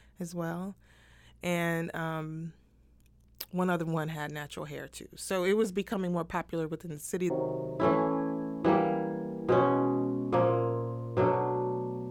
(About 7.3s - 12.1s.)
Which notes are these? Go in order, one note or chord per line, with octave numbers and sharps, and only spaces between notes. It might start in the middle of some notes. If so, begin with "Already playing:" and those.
Already playing: C3 D#3 F#3
E3 A3 C#4 E4
E3 G3 A#3
B2 G#3 C#4
A#2 F3 A#3
B2 F#3 A3 D4